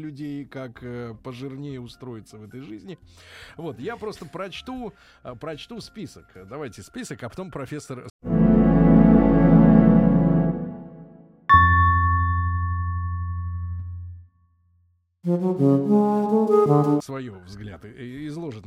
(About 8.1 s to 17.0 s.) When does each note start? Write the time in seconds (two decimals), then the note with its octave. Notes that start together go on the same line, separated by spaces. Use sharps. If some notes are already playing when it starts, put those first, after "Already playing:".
8.26 F#1 E3 F3 A3 B3 C#4
11.49 F2 C#6 A6
15.25 F3
15.41 F#3
15.58 C#3
15.85 G#3
16.30 A3
16.49 G#4
16.67 D3
16.84 D4